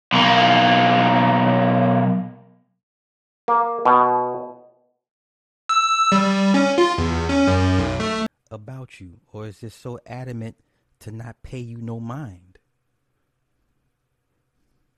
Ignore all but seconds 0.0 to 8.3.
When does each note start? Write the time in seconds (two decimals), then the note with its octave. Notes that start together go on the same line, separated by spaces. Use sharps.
0.13 B1 A#3
3.48 A#3
3.85 B2
5.69 E6
6.12 G3
6.54 C#4
6.78 F4
6.98 E2
7.29 C#4
7.48 F#2
7.78 B1
8.00 A3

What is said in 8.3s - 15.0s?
about you? Or is this so adamant to not pay you no mind?